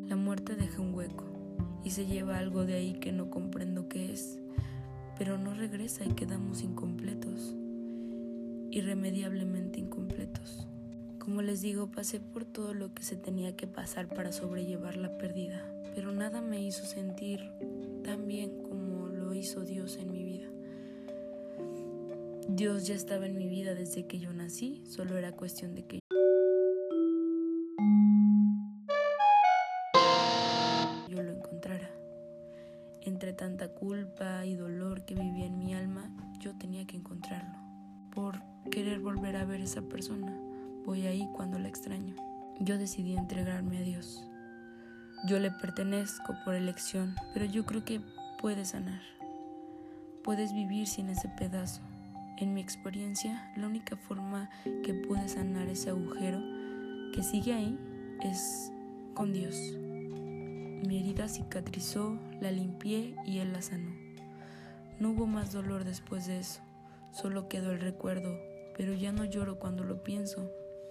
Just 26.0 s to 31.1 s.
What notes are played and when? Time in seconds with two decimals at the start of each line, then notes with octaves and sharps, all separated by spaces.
26.11 F#4 D5
26.91 E4
27.78 G#3
28.89 D5
29.19 G#5
29.43 F#5
29.94 E3 A#3 C5